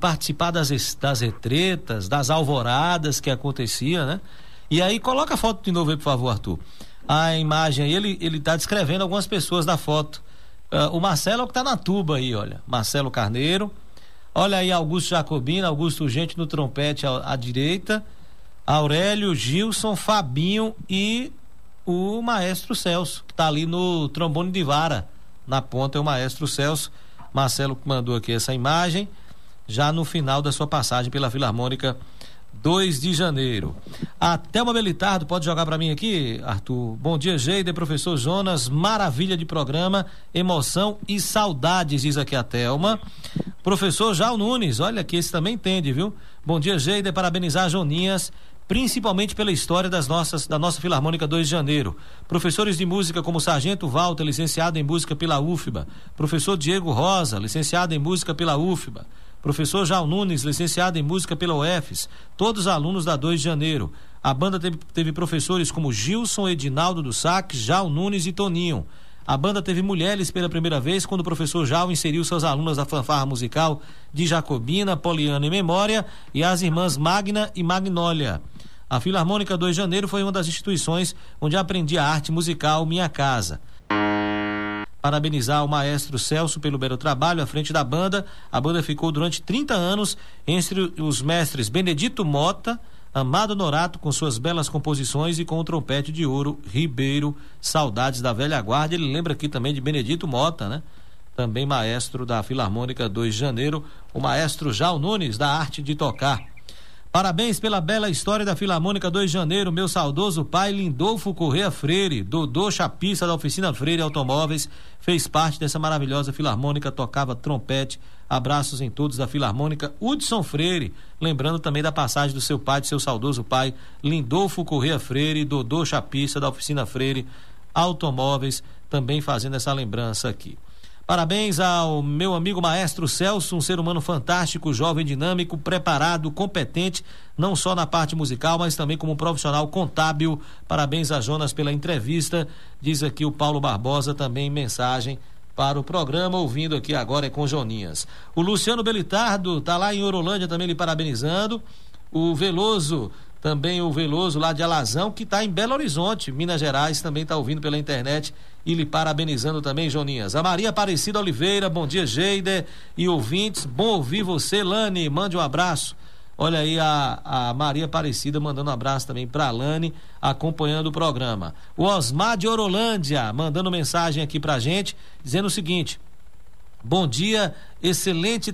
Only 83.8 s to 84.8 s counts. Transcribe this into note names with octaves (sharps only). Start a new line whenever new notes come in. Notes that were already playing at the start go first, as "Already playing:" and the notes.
G#2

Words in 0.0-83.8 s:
participar das, das retretas, das alvoradas que acontecia, né? E aí, coloca a foto de novo aí, por favor, Arthur. A imagem ele, ele tá descrevendo algumas pessoas da foto. Ah, o Marcelo é o que tá na tuba aí, olha. Marcelo Carneiro. Olha aí, Augusto Jacobino, Augusto Gente no trompete à, à direita. Aurélio, Gilson, Fabinho e o maestro Celso, que tá ali no trombone de vara. Na ponta é o maestro Celso. Marcelo mandou aqui essa imagem, já no final da sua passagem pela Filarmônica 2 de janeiro. A Thelma Belitardo, pode jogar para mim aqui, Arthur? Bom dia, Geide, professor Jonas, maravilha de programa, emoção e saudades, diz aqui a Thelma. Professor Jal Nunes, olha que esse também entende, viu? Bom dia, Geida, parabenizar Joninhas principalmente pela história das nossas, da nossa Filarmônica 2 de Janeiro. Professores de música como Sargento Walter, licenciado em música pela UFBA, professor Diego Rosa, licenciado em música pela UFBA, professor Jal Nunes, licenciado em música pela UFES, todos alunos da 2 de Janeiro. A banda teve, teve professores como Gilson Edinaldo do Sac, Jal Nunes e Toninho. A banda teve mulheres pela primeira vez quando o professor Jal inseriu suas alunas da fanfarra musical de Jacobina, Poliana e Memória e as irmãs Magna e Magnólia. A Filarmônica 2 de Janeiro foi uma das instituições onde aprendi a arte musical Minha Casa.